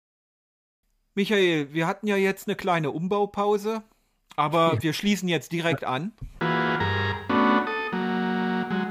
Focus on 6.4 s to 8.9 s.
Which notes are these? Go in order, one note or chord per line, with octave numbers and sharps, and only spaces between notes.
E3 A#3 F4 F#4 G#4 B4
G2 G#4 A#4 A#5
A3 B3 C#4 D4 F#4
A4 D#6
F#3 A#3
F#3 G#3